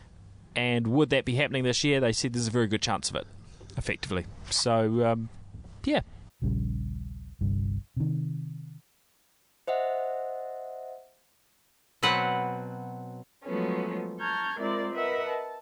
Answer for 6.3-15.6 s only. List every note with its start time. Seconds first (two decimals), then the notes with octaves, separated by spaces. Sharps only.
6.42 D#1 A#1 C#3 G3
7.41 G1 C2 G2
7.97 C3 D#3
9.67 C5 D#5 E5 F#5
12.03 B2 F#3 C4 B4 F#5
13.44 F3 F#3 G#3 A3 B3 C#4
14.20 A5 A#5 C#6 F6 G6 G#6
14.60 G#3 C4 E4 F4 A#4 D5
14.94 A#4 B4 D#5 E5 F#5 B5
15.27 A5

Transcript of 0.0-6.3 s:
and would that be happening this year? They said there's a very good chance of it, effectively. So, um, yeah,